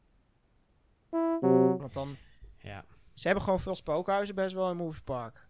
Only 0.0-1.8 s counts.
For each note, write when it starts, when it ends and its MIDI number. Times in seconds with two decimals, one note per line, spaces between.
1.13 1.36 64
1.43 1.70 48
1.43 1.74 54